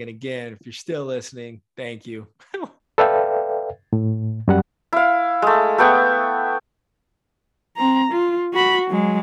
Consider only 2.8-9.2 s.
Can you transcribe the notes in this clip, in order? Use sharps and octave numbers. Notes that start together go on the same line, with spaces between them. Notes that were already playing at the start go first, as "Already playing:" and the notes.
A4 B4 D5 E5 F5 G5
A2
F#2 G3 F#5
E4 F5
G#3 A3
A3 B3 G5 C#6
C4 A#5
F4
F#4 B5
F#3 G#3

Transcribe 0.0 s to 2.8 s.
And again, if you're still listening, thank you.